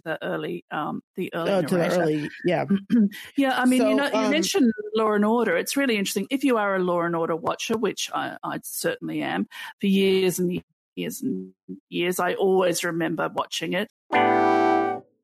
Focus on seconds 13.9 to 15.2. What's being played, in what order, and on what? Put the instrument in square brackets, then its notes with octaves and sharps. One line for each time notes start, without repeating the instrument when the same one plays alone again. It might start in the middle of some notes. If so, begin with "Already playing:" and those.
[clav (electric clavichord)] A2 B3 D4 [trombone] E4 [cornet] G4 [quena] F#5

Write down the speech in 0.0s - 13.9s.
the early um, the early oh, to the early yeah yeah. I mean, so, you know, um, you mentioned Law and Order. It's really interesting if you are a Law and Order watcher, which I, I certainly am for years and years and years. I always remember watching it.